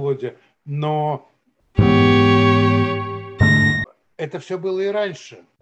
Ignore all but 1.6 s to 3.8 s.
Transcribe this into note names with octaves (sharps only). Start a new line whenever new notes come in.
G#2 E3 B3 G4 C#5
G#2 D3 A3 A#6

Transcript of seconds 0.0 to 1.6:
лоде. Но